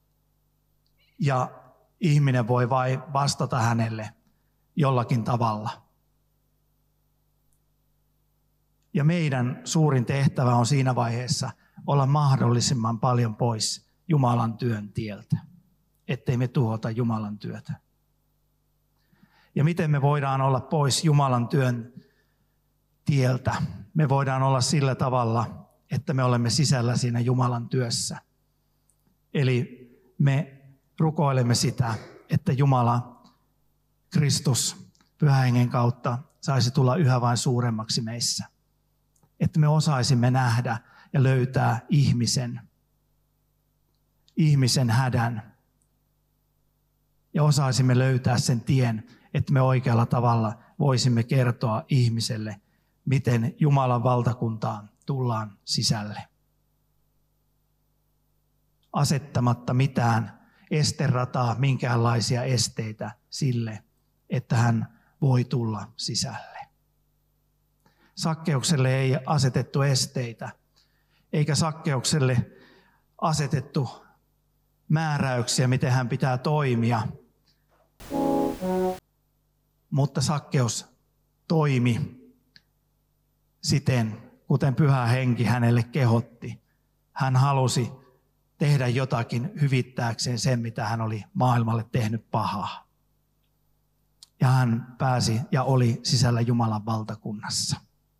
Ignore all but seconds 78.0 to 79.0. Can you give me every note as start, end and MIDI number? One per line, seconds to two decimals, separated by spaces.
78.11 78.48 40
78.11 78.48 44
78.11 78.48 61
78.60 78.87 54